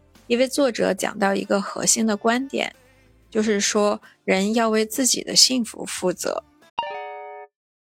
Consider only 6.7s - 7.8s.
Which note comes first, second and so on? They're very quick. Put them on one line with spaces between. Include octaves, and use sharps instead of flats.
A#5 D5 G5 G#4 F#5